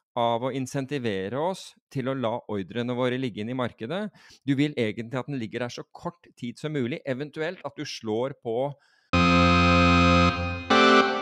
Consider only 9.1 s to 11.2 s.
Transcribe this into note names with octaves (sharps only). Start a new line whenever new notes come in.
F2 C4 D#6
A3 C4 G4 D5 F#5